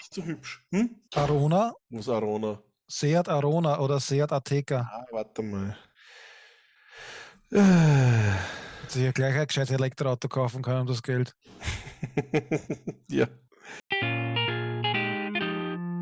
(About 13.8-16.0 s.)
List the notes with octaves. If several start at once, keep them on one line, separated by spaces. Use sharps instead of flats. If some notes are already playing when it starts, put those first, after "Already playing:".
G4
A#2 C#4 F4
A#4
A#2 F4 G#4
G#4
G#3 D#4 G4
F4
F3 D#4 G4